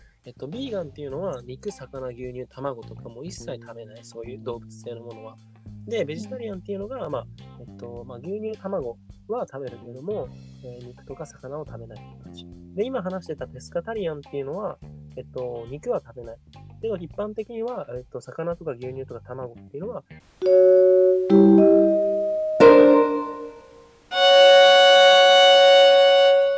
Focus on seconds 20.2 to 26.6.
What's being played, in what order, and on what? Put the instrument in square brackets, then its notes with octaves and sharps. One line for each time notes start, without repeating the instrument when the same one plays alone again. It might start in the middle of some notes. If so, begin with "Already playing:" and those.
[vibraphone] F#4 C#5
G3 E4 G4
D#5
[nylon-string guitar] D4 A#4 C5
[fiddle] C#5 F#5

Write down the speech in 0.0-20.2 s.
えっと、ビーガンっていうのは肉、魚、牛乳、卵とかも一切食べない、そういう動物性のものは。で、ベジタリアンっていうのが、まあ、えっと、まあ、牛乳、卵は食べるけれども、えー肉とか魚を食べないって感じ。で、今話してたペスカタリアンっていうのは、えっと、肉は食べない。けど、一般的には、えっと、魚とか牛乳とか卵っていうのは